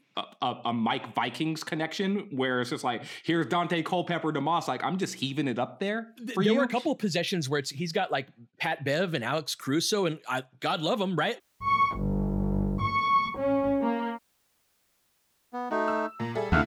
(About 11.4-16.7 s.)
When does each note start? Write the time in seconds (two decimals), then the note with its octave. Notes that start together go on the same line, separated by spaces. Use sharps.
11.63 C#6
11.97 G1
12.82 C#6
13.37 C#4
13.81 A#3
15.53 B3
15.71 A3 D#4 F#4
15.88 E6
16.20 A#2 A#5
16.35 G3 G#4 A4 E5
16.52 D2 C3 A3 E4 F5 F#5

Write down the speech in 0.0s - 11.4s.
a, a Mike Vikings connection? Where it's just like here's Daunte Culpepper to Moss. Like I'm just heaving it up there. there you. were a couple of possessions where it's he's got like Pat Bev and Alex Caruso, and I, God love them, right?